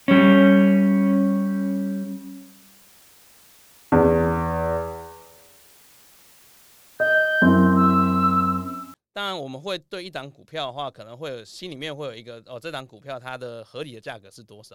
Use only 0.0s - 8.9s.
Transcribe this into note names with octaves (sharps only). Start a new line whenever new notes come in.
G3 C#4
E2
D#5 G6
F#2 C4 E4
E6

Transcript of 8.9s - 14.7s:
当然，我们会对一档股票的话，可能会有心里面会有一个哦，这档股票它的合理的价格是多少？